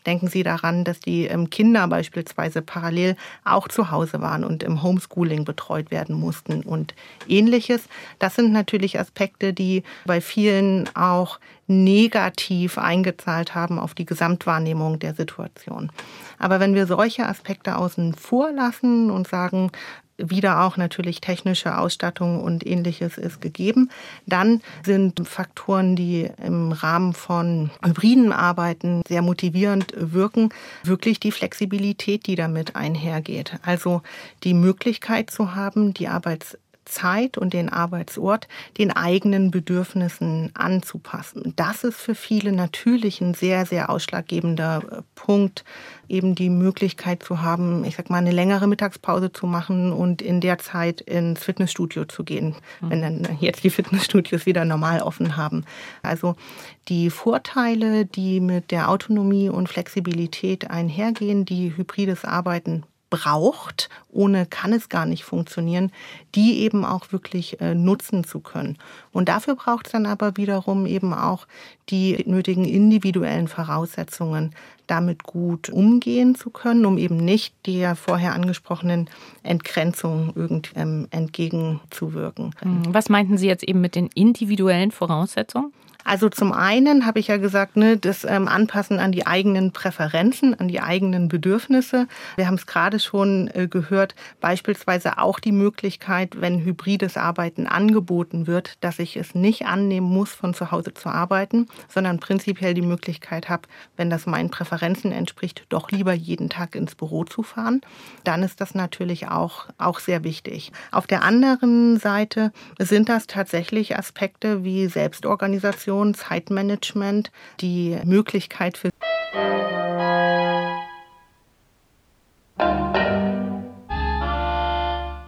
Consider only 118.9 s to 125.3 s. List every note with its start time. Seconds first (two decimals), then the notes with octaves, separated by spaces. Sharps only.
119.02 E5
119.34 G2 F3 G3 D#5
119.69 F3
119.99 G#5 B5
122.60 D2 D#3 G3 F4
122.94 G2 G3 B3 A#4 D#5 E5
123.90 C#2 D#3 G#4 A5
124.22 D4 F4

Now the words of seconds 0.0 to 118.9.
Denken Sie daran, dass die ähm, Kinder beispielsweise parallel auch zu Hause waren und im Homeschooling betreut werden mussten und ähnliches. Das sind natürlich Aspekte, die bei vielen auch negativ eingezahlt haben auf die Gesamtwahrnehmung der Situation. Aber wenn wir solche Aspekte außen vor lassen und sagen, wieder auch natürlich technische Ausstattung und ähnliches ist gegeben. Dann sind Faktoren, die im Rahmen von hybriden Arbeiten sehr motivierend wirken, wirklich die Flexibilität, die damit einhergeht. Also die Möglichkeit zu haben, die Arbeits Zeit und den Arbeitsort den eigenen Bedürfnissen anzupassen. Das ist für viele natürlich ein sehr, sehr ausschlaggebender äh, Punkt, eben die Möglichkeit zu haben, ich sag mal, eine längere Mittagspause zu machen und in der Zeit ins Fitnessstudio zu gehen, mhm. wenn dann jetzt die Fitnessstudios wieder normal offen haben. Also die Vorteile, die mit der Autonomie und Flexibilität einhergehen, die hybrides Arbeiten braucht, ohne kann es gar nicht funktionieren, die eben auch wirklich äh, nutzen zu können. Und dafür braucht es dann aber wiederum eben auch die nötigen individuellen Voraussetzungen, damit gut umgehen zu können, um eben nicht der vorher angesprochenen Entgrenzung irgendwie ähm, entgegenzuwirken. Was meinten Sie jetzt eben mit den individuellen Voraussetzungen? Also zum einen habe ich ja gesagt, ne, das ähm, Anpassen an die eigenen Präferenzen, an die eigenen Bedürfnisse. Wir haben es gerade schon äh, gehört, beispielsweise auch die Möglichkeit, wenn hybrides Arbeiten angeboten wird, dass ich es nicht annehmen muss, von zu Hause zu arbeiten, sondern prinzipiell die Möglichkeit habe, wenn das meinen Präferenzen entspricht, doch lieber jeden Tag ins Büro zu fahren. Dann ist das natürlich auch, auch sehr wichtig. Auf der anderen Seite sind das tatsächlich Aspekte wie Selbstorganisation, Organisation, Zeitmanagement, die Möglichkeit für